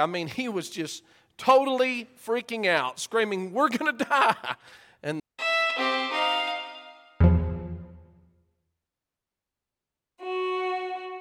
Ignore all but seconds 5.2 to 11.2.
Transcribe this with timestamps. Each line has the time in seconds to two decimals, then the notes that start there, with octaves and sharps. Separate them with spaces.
5.38 E5
5.76 C4 G4
6.11 D#4 F5
7.20 E2 F3
10.21 F#4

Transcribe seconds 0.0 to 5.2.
I mean, he was just totally freaking out, screaming, We're going to die. And